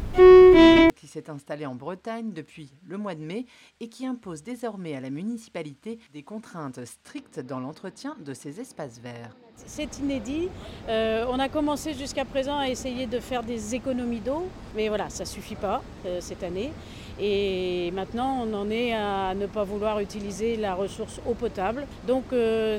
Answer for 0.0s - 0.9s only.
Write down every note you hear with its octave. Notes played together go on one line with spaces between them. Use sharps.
F#4
E4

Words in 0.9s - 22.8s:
qui s'est installée en Bretagne depuis le mois de mai et qui impose désormais à la municipalité des contraintes strictes dans l'entretien de ces espaces verts. C'est inédit. Euh, on a commencé jusqu'à présent à essayer de faire des économies d'eau, mais voilà, ça ne suffit pas euh, cette année. Et maintenant, on en est à ne pas vouloir utiliser la ressource eau potable. Donc, euh,